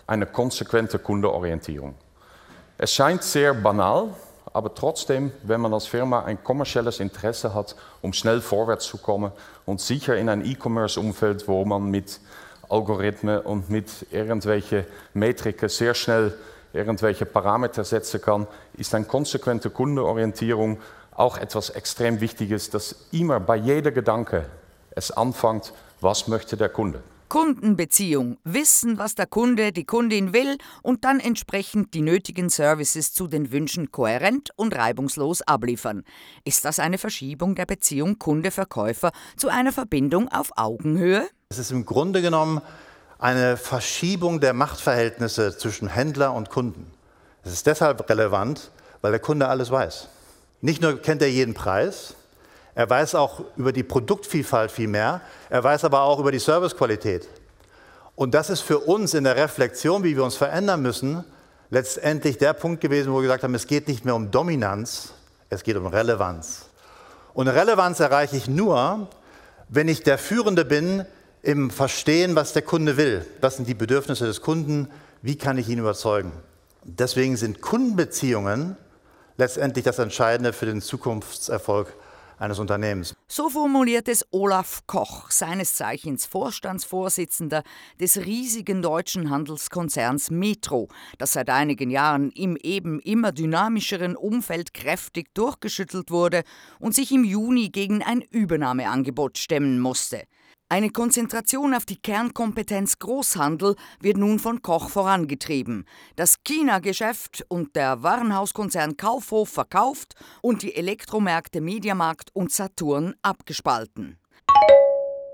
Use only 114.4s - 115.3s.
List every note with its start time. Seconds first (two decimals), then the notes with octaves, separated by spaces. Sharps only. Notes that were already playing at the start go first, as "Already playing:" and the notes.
114.49 C#6
114.55 G#5
114.62 D#5
114.69 C#5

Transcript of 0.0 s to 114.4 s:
Eine konsequente Kundenorientierung. Es scheint sehr banal, aber trotzdem, wenn man als Firma ein kommerzielles Interesse hat, um schnell vorwärts zu kommen und sicher in ein E-Commerce-Umfeld, wo man mit Algorithmen und mit irgendwelche Metriken sehr schnell irgendwelche Parameter setzen kann, ist eine konsequente Kundenorientierung auch etwas extrem Wichtiges, dass immer bei jeder Gedanke es anfängt, was möchte der Kunde. Kundenbeziehung, wissen, was der Kunde, die Kundin will und dann entsprechend die nötigen Services zu den Wünschen kohärent und reibungslos abliefern. Ist das eine Verschiebung der Beziehung Kunde-Verkäufer zu einer Verbindung auf Augenhöhe? Es ist im Grunde genommen eine Verschiebung der Machtverhältnisse zwischen Händler und Kunden. Es ist deshalb relevant, weil der Kunde alles weiß. Nicht nur kennt er jeden Preis, er weiß auch über die Produktvielfalt viel mehr, er weiß aber auch über die Servicequalität. Und das ist für uns in der Reflexion, wie wir uns verändern müssen, letztendlich der Punkt gewesen, wo wir gesagt haben, es geht nicht mehr um Dominanz, es geht um Relevanz. Und Relevanz erreiche ich nur, wenn ich der Führende bin, im Verstehen, was der Kunde will. Was sind die Bedürfnisse des Kunden? Wie kann ich ihn überzeugen? Deswegen sind Kundenbeziehungen letztendlich das Entscheidende für den Zukunftserfolg eines Unternehmens. So formuliert es Olaf Koch, seines Zeichens Vorstandsvorsitzender des riesigen deutschen Handelskonzerns Metro, das seit einigen Jahren im eben immer dynamischeren Umfeld kräftig durchgeschüttelt wurde und sich im Juni gegen ein Übernahmeangebot stemmen musste. Eine Konzentration auf die Kernkompetenz Großhandel wird nun von Koch vorangetrieben. Das China-Geschäft und der Warenhauskonzern Kaufhof verkauft und die Elektromärkte Mediamarkt und Saturn abgespalten.